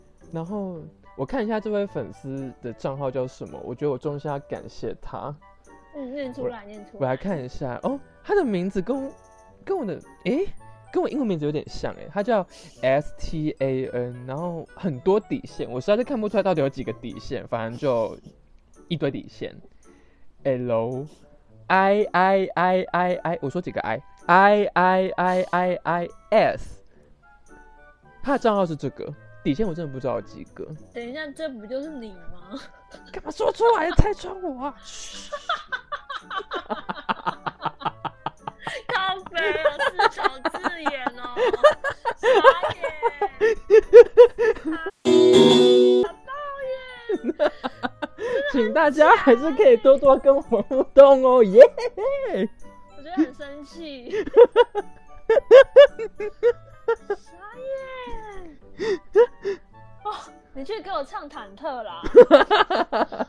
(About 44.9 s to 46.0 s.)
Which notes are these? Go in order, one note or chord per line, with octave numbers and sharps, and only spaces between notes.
B2 E4
D#2 C3 B3 A#4 G#5 C6
B3 F#4